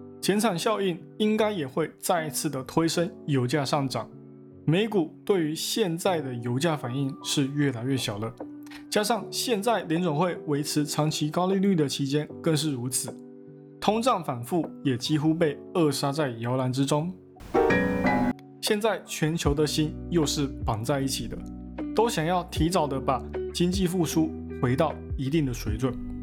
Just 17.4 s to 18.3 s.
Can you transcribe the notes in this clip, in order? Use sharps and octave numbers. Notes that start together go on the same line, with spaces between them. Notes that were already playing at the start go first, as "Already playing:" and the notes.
D#4 F#4 G4 A4 A#4
E1 F#2 B4 G#6 A#6 D7
G1 C2 B2 G#5 B6